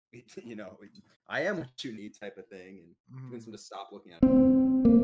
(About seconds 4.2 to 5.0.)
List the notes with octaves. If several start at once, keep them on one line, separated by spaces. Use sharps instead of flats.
C4
A#3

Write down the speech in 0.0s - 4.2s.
you know i am what you need type of thing and convince them to stop looking at